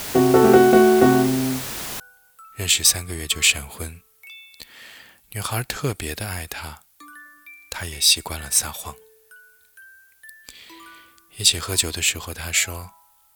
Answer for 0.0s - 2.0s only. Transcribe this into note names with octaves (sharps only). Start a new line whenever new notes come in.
C3 F#4
F#4 A4
A3 G4
F#4
A3 F#4
C3 F#4